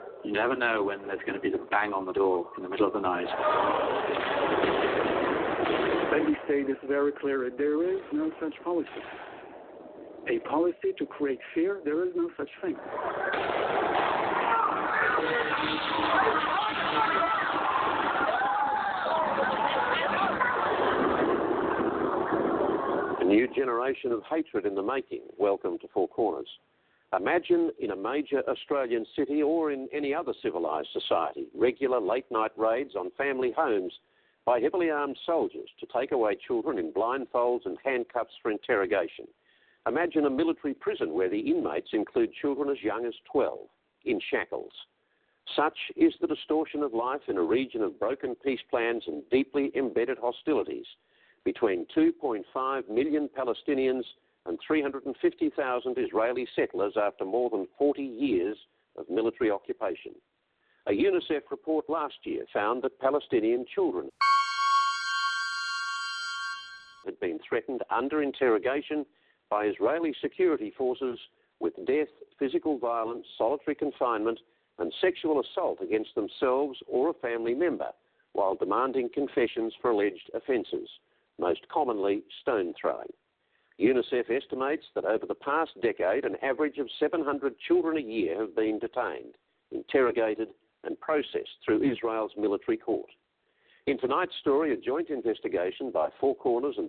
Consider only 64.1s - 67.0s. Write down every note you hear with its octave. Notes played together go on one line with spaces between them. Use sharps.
C#6 F6 G6